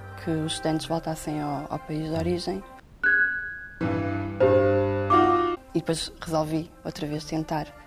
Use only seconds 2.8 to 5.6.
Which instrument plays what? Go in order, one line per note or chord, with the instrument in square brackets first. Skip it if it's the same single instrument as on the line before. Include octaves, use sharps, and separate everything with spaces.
[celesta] F#6 G#6
[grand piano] G2 E3
[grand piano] G2 [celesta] G4 C5
[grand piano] D#4 F4 F#4 [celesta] D6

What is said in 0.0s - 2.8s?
que os estudantes voltassem ao, ao país de origem